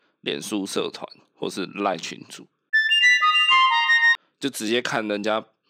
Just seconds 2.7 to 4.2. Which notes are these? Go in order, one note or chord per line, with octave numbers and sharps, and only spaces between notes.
A6
F7
B6
D#6
F7
C6
A#5
A#6
A#6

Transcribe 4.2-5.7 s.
就直接看人家